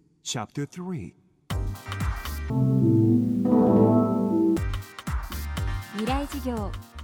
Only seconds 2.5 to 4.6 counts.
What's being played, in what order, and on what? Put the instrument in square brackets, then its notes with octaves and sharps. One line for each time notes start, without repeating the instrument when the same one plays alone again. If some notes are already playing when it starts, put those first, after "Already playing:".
Already playing: [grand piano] C3 [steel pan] A3
[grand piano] G3
A2
B3
G3
[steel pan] B3 [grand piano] D#4
[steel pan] A3
G3
[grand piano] A2 [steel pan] A3
[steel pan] A3
[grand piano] B3
G3
E4